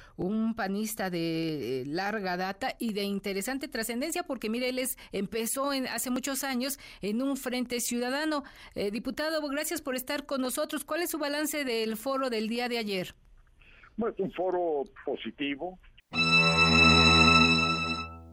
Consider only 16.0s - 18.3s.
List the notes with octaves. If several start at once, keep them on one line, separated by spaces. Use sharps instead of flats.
E2 E6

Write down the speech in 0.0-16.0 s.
un panista de larga data y de interesante trascendencia, porque mire, él empezó en, hace muchos años en un Frente Ciudadano. Eh, diputado, gracias por estar con nosotros. ¿Cuál es su balance del foro del día de ayer? Bueno, es un foro positivo,